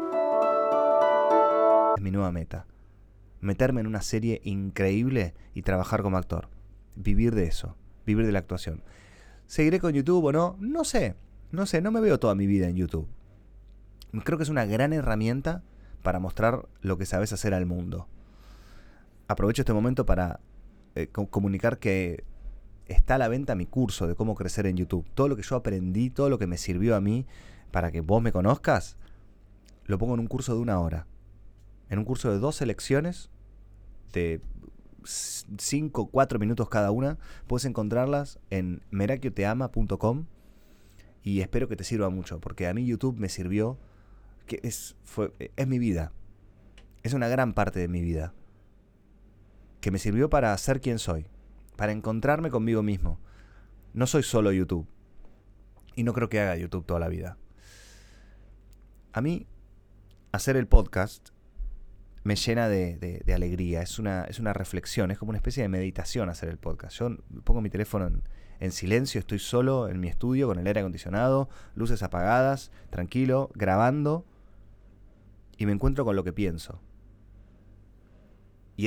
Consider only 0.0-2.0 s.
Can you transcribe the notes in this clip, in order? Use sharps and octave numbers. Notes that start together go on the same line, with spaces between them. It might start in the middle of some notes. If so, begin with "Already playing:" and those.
Already playing: F#3 E4
D4 E5 E6
A3
E5 E6
A3
D4 D5 D6
D4
B4 B5
A3
E4 A4 A5
A3
A3